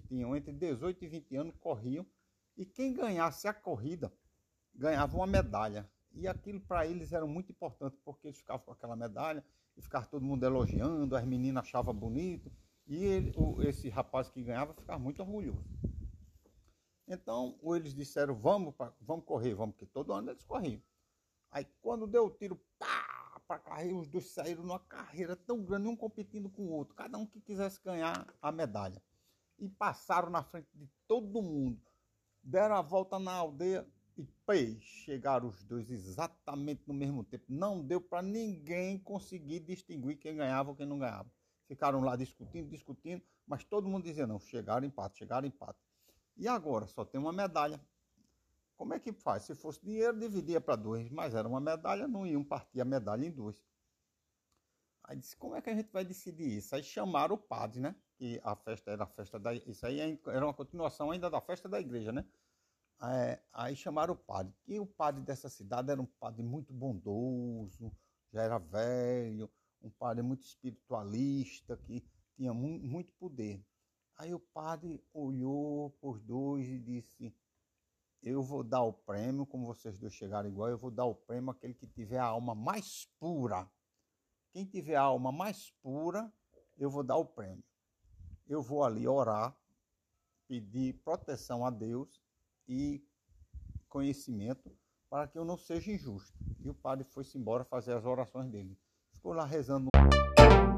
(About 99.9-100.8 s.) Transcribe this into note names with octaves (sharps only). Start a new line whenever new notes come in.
C#2
D5
A#1 B2 A#3 A4 D5 D#7
G3